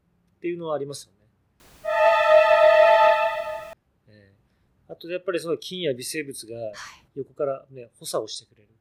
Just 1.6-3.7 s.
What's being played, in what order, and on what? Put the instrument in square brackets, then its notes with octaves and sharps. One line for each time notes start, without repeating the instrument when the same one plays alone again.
[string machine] D#5 E5 A5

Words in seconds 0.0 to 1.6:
ていうのはありますよね。